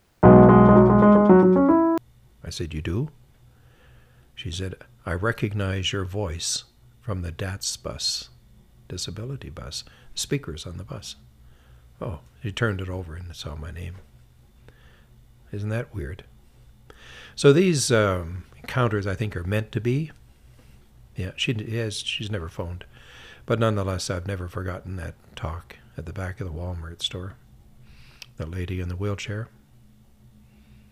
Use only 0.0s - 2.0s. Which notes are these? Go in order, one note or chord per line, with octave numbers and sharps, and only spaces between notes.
B1 B2 G#3
G#3
G#3
F#3
G#3
G#3
G#3
F#3
F#3
C#4
E4